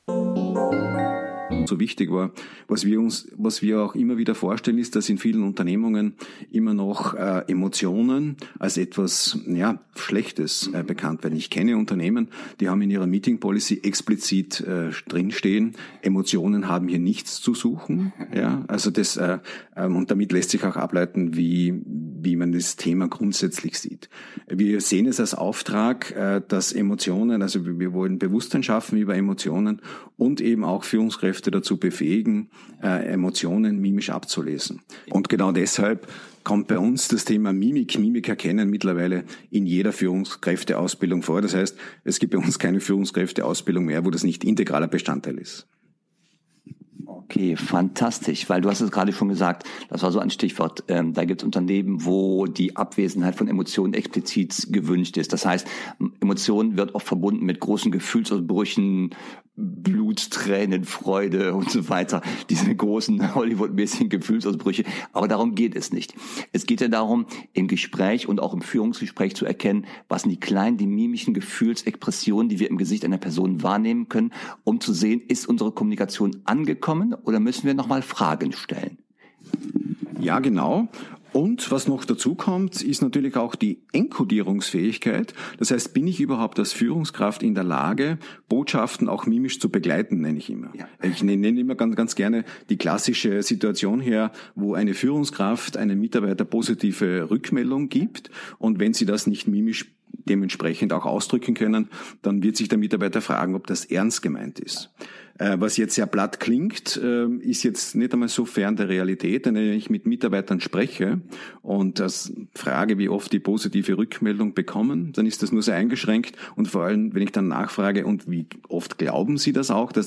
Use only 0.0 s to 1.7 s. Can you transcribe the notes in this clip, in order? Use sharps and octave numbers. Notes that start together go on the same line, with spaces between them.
F#3 A#3 A4 C5
F#3 G3 A3 C#4 F#4
G#4 A#4 C5 C#5 F5 G5
A2 F#3 C#4 D#4 F6 C7
C#5 F#5 G5 A#6
D#2 E3 A#3 B3 C#4 C#7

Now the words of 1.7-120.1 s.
so wichtig war. Was wir uns, was wir auch immer wieder vorstellen, ist, dass in vielen Unternehmungen immer noch äh, Emotionen als etwas ja, Schlechtes äh, bekannt werden. Ich kenne Unternehmen, die haben in ihrer Meeting Policy explizit äh, drinstehen, Emotionen haben hier nicht nichts zu suchen. Ja, also das äh, ähm, und damit lässt sich auch ableiten, wie wie man das Thema grundsätzlich sieht. Wir sehen es als Auftrag, äh, dass Emotionen, also wir wollen Bewusstsein schaffen über Emotionen und eben auch Führungskräfte dazu befähigen, äh, Emotionen mimisch abzulesen. Und genau deshalb kommt bei uns das Thema Mimik, Mimik erkennen mittlerweile in jeder Führungskräfteausbildung vor. Das heißt, es gibt bei uns keine Führungskräfteausbildung mehr, wo das nicht integraler Bestandteil ist. Okay, fantastisch, weil du hast es gerade schon gesagt, das war so ein Stichwort. Ähm, da gibt es Unternehmen, wo die Abwesenheit von Emotionen explizit gewünscht ist. Das heißt, Emotionen wird oft verbunden mit großen Gefühlsausbrüchen, Blut, Tränen, Freude und so weiter. Diese großen Hollywood-mäßigen Gefühlsausbrüche. Aber darum geht es nicht. Es geht ja darum, im Gespräch und auch im Führungsgespräch zu erkennen, was sind die kleinen, die mimischen Gefühlsexpressionen, die wir im Gesicht einer Person wahrnehmen können, um zu sehen, ist unsere Kommunikation angekommen oder müssen wir nochmal Fragen stellen? Ja, genau. Und was noch dazu kommt, ist natürlich auch die Enkodierungsfähigkeit. Das heißt, bin ich überhaupt als Führungskraft in der Lage, Botschaften auch mimisch zu begleiten, nenne ich immer. Ja. Ich nenne immer ganz, ganz gerne die klassische Situation her, wo eine Führungskraft einem Mitarbeiter positive Rückmeldung gibt und wenn sie das nicht mimisch dementsprechend auch ausdrücken können, dann wird sich der Mitarbeiter fragen, ob das ernst gemeint ist. Äh, was jetzt sehr platt klingt, äh, ist jetzt nicht einmal so fern der Realität, denn wenn ich mit Mitarbeitern spreche und das frage, wie oft die positive Rückmeldung bekommen, dann ist das nur sehr eingeschränkt und vor allem, wenn ich dann nachfrage und wie oft glauben Sie das auch, dass